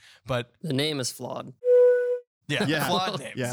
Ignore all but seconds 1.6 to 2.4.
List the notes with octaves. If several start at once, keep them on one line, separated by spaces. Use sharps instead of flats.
B4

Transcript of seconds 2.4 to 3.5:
yeah, Yeah. flawed name. Yeah.